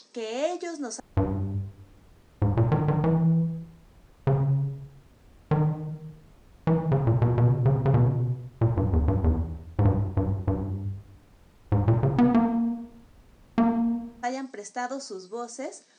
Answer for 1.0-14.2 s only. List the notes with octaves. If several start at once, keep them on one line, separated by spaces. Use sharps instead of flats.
G2
G#2
A#2
D#3
D#3
E3
C#3
D#3
E3
D#3
C#3
A#2
B2
B2
C#3
B2
C#3
B2
C#3
B2
C#3
B2
A#2
G2
E2
G2
E2
G#2
G2
G2
G2
G#2
A#2
C#3
B3
A#3
A#3